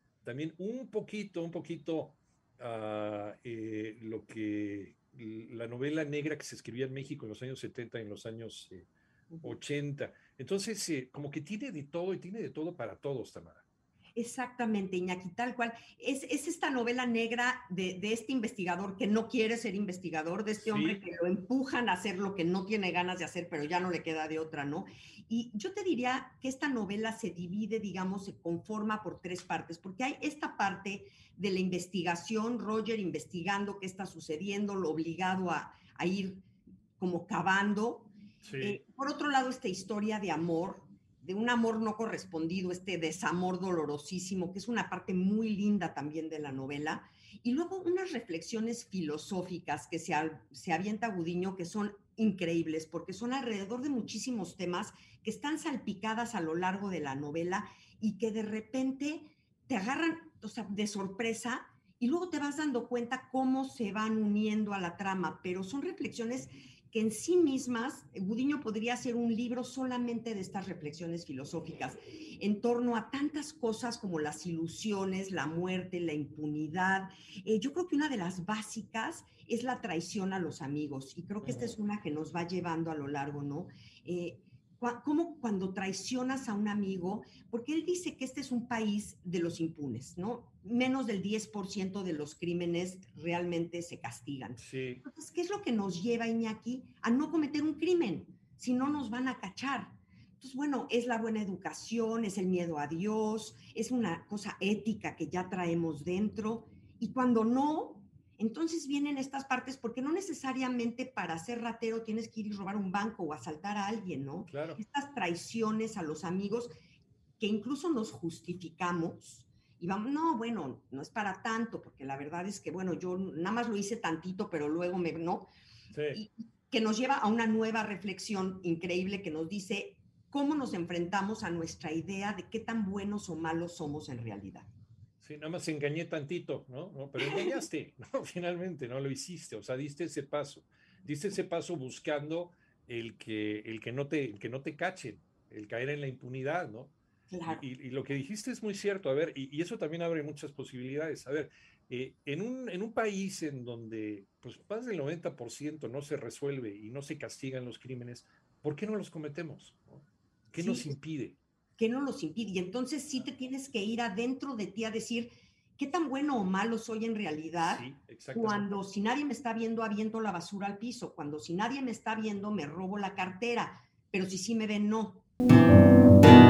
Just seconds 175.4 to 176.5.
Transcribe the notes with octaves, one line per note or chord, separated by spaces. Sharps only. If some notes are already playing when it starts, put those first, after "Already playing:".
Already playing: B3
C3 E3
G2
B3
G2
B2 D#3 E3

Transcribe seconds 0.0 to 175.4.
también un poquito, un poquito uh, eh, lo que la novela negra que se escribía en México en los años 70 y en los años eh, 80. Entonces, eh, como que tiene de todo y tiene de todo para todos, Tamara. Exactamente, Iñaki, tal cual. Es, es esta novela negra de, de, este investigador que no quiere ser investigador, de este hombre que lo empujan a hacer lo que no tiene ganas de hacer, pero ya no le queda de otra, ¿no? Y yo te diría que esta novela se divide, digamos, se conforma por tres partes, porque hay esta parte de la investigación, Roger investigando qué está sucediendo, lo obligado a, a ir como cavando. Sí. Eh, por otro lado, esta historia de amor, de un amor no correspondido, este desamor dolorosísimo, que es una parte muy linda también de la novela, y luego unas reflexiones filosóficas que se, se avienta Gudiño que son increíbles, porque son alrededor de muchísimos temas que están salpicadas a lo largo de la novela y que de repente te agarran, o sea, de sorpresa, y luego te vas dando cuenta cómo se van uniendo a la trama, pero son reflexiones que en sí mismas, Gudiño podría hacer un libro solamente de estas reflexiones filosóficas en torno a tantas cosas como las ilusiones, la muerte, la impunidad. Eh, yo creo que una de las básicas es la traición a los amigos y creo que esta es una que nos va llevando a lo largo, ¿no? Eh, cómo cuando traicionas a un amigo, porque él dice que este es un país de los impunes, ¿no? Menos del 10% de los crímenes realmente se castigan. Sí. Entonces, ¿qué es lo que nos lleva, Iñaki, a no cometer un crimen? Si no nos van a cachar. Entonces, bueno, es la buena educación, es el miedo a Dios, es una cosa ética que ya traemos dentro. Y cuando no, entonces vienen estas partes porque no necesariamente para ser ratero tienes que ir y robar un banco o asaltar a alguien, ¿no? Claro. Estas traiciones a los amigos que incluso nos justificamos y vamos, no, bueno, no es para tanto, porque la verdad es que, bueno, yo nada más lo hice tantito, pero luego me, ¿no? Sí. Y que nos lleva a una nueva reflexión increíble que nos dice cómo nos enfrentamos a nuestra idea de qué tan buenos o malos somos en realidad. Sí, nada más engañé tantito, ¿no? ¿no? Pero engañaste, ¿no? Finalmente, ¿no? Lo hiciste, o sea, diste ese paso. Diste ese paso buscando el que, el que, no, te, el que no te cachen, el caer en la impunidad, ¿no? Claro. Y, y, lo que dijiste es muy cierto, a ver, y, y eso también abre muchas posibilidades. A ver, eh, en, un, en un país en donde pues más del 90% no se resuelve y no se castigan los crímenes, ¿por qué no los cometemos? ¿no? ¿Qué Sí. nos impide? ¿Qué no los impide? Y entonces sí te tienes que ir adentro de ti a decir, ¿qué tan bueno o malo soy en realidad? Sí. Cuando si nadie me está viendo, aviento la basura al piso. Cuando si nadie me está viendo, me robo la cartera. Pero si sí me ven, no.